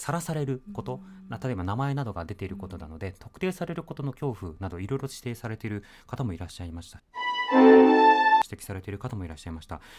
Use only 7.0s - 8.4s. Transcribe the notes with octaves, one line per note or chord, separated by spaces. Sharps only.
B5
C4 D#4 F#4 A4 A5
A5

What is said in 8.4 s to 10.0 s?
指摘されている方もいらっしゃいました。